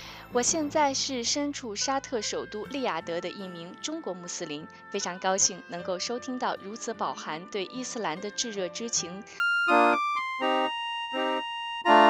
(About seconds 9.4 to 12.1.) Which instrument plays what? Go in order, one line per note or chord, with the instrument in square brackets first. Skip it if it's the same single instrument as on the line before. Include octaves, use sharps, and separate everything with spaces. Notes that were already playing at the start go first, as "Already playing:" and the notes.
Already playing: [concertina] F6
A#3 D4 F4 D#6
D6
C6
C4 D#4 G4 A#5
C4 D#4 G4
A3 D4 F4 A#5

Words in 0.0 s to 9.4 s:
我现在是身处沙特首都利雅得的一名中国穆斯林，非常高兴能够收听到如此饱含对伊斯兰的炙热之情，